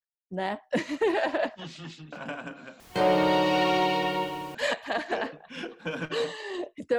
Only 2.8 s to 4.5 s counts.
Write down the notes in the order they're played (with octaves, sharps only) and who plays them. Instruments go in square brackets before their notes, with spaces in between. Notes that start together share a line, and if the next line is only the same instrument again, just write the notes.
[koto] D3 D#4 C5 [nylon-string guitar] F#3 [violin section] F#4 A#4